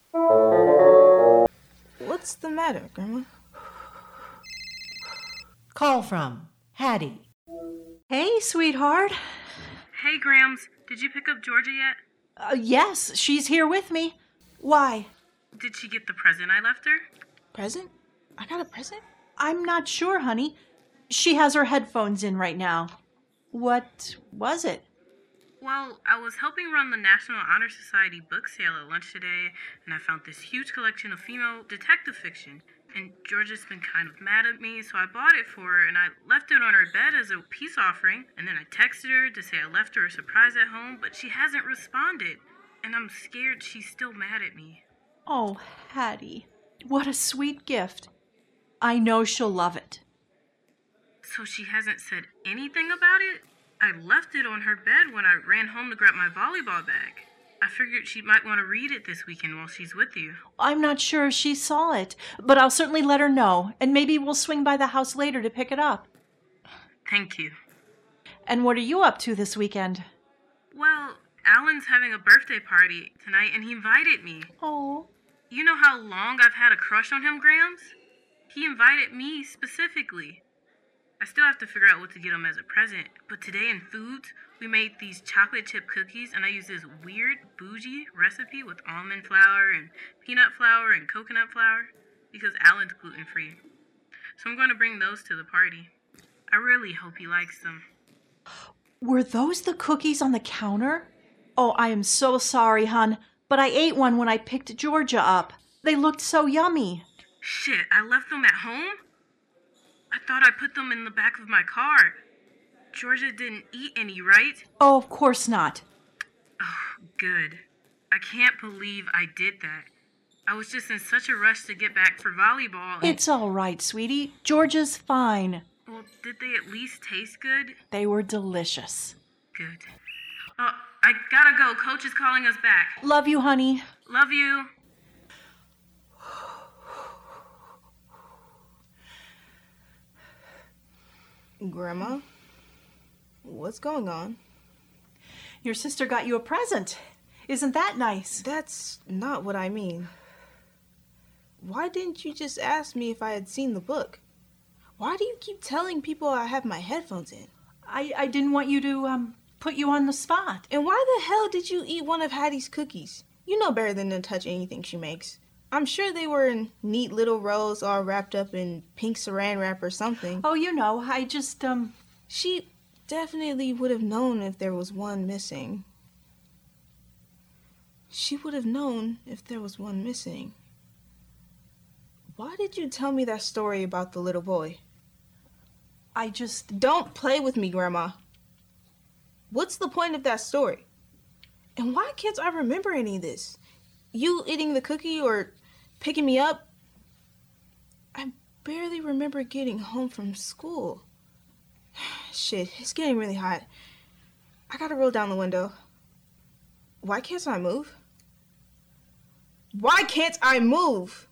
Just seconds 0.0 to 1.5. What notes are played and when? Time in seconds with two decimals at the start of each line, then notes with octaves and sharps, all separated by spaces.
0.14 E4
0.29 A2
0.51 F3
0.66 D3
0.79 F#3
1.18 A#2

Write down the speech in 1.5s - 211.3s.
What's the matter, Grandma? Call from Hattie. Hey, sweetheart. Hey, Grams, did you pick up Georgia yet? Uh, yes, she's here with me. Why? Did she get the present I left her? Present? I got a present? I'm not sure, honey. She has her headphones in right now. What was it? Well, I was helping run the National Honor Society book sale at lunch today, and I found this huge collection of female detective fiction. And Georgia's been kind of mad at me, so I bought it for her and I left it on her bed as a peace offering. And then I texted her to say I left her a surprise at home, but she hasn't responded. And I'm scared she's still mad at me. Oh, Hattie. What a sweet gift. I know she'll love it. So she hasn't said anything about it? I left it on her bed when I ran home to grab my volleyball bag. I figured she might want to read it this weekend while she's with you. I'm not sure if she saw it, but I'll certainly let her know, and maybe we'll swing by the house later to pick it up. Thank you. And what are you up to this weekend? Well, Alan's having a birthday party tonight and he invited me. Oh. You know how long I've had a crush on him, Grams? He invited me specifically. I still have to figure out what to get him as a present, but today in foods, we made these chocolate chip cookies and I used this weird bougie recipe with almond flour and peanut flour and coconut flour because Alan's gluten free. So I'm going to bring those to the party. I really hope he likes them. Were those the cookies on the counter? Oh, I am so sorry, hon, but I ate one when I picked Georgia up. They looked so yummy. Shit, I left them at home? I thought I put them in the back of my car. Georgia didn't eat any, right? Oh, of course not. Oh, good. I can't believe I did that. I was just in such a rush to get back for volleyball. It's all right, sweetie. Georgia's fine. Well, did they at least taste good? They were delicious. Good. Oh, I gotta go. Coach is calling us back. Love you, honey. Love you. Grandma, what's going on? Your sister got you a present. Isn't that nice? That's not what I mean. Why didn't you just ask me if I had seen the book? Why do you keep telling people I have my headphones in? I, I didn't want you to um put you on the spot. And why the hell did you eat one of Hattie's cookies? You know better than to touch anything she makes. I'm sure they were in neat little rows all wrapped up in pink saran wrap or something. Oh, you know, I just um She definitely would have known if there was one missing. She would have known if there was one missing. Why did you tell me that story about the little boy? I just Don't play with me, Grandma. What's the point of that story? And why can't I remember any of this? You eating the cookie or picking me up? I barely remember getting home from school. Shit, it's getting really hot. I gotta roll down the window. Why can't I move? Why can't I move?